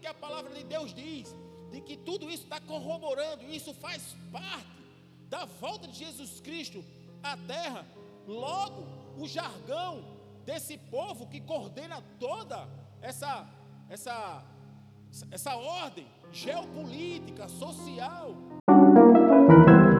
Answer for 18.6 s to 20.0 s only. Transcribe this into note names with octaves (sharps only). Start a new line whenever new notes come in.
G3 C#4 D4 F#4 D5
A#3 E4
E5
C#4 B4
D#2 E3 A#4 B5 F#6
C#2 G3 B3 C5 E6 G#6